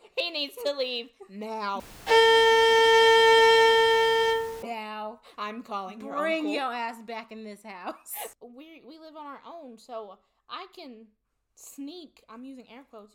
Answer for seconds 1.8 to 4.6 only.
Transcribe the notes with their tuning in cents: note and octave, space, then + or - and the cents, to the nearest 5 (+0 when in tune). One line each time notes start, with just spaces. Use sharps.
A4 +45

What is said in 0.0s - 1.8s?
He needs to leave now.